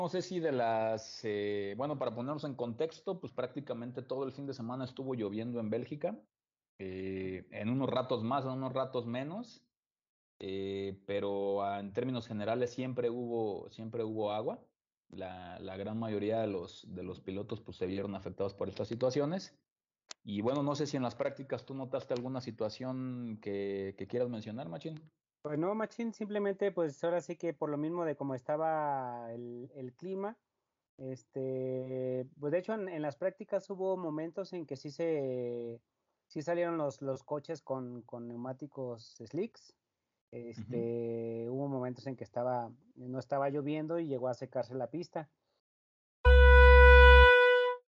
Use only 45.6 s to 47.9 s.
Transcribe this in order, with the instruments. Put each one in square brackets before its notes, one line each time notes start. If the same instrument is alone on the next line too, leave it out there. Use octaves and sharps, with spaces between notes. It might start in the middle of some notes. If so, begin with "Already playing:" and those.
[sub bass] C2 [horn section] B4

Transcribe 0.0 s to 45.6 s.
No sé si de las, eh, bueno, para ponernos en contexto, pues prácticamente todo el fin de semana estuvo lloviendo en Bélgica eh, en unos ratos más, en unos ratos menos, eh, pero en términos generales siempre hubo, siempre hubo agua. La, la, gran mayoría de los, de los pilotos pues, se vieron afectados por estas situaciones. Y bueno, no sé si en las prácticas tú notaste alguna situación que, que quieras mencionar, Machín. Pues no, Machín, simplemente pues ahora sí que por lo mismo de cómo estaba el, el clima, este, pues de hecho en, en, las prácticas hubo momentos en que sí se, sí salieron los, los coches con, con neumáticos slicks. Este, uh -huh. Hubo momentos en que estaba, no estaba lloviendo y llegó a secarse la pista.